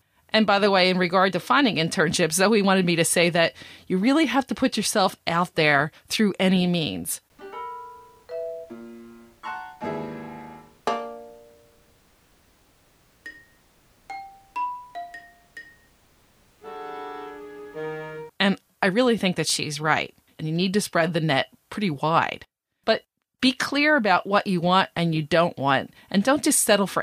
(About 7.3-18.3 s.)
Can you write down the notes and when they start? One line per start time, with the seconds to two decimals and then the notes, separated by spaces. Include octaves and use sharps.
7.39 D4 G4
7.52 A4 A#4 B5
8.29 B4 E5
8.70 A#2
9.43 F#5 A5 A#5 C6 C#6
9.81 G#1 D#2 E3 G3 G#4 E5
10.87 A#3 D4
13.26 A#6
14.10 G5
14.56 B5
14.95 F5
15.14 A#6
15.57 A#6
16.64 G3 D4 F#4 G#4 A4
17.75 D#3 A#4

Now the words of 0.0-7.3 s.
And by the way, in regard to finding internships, Zoe wanted me to say that you really have to put yourself out there through any means.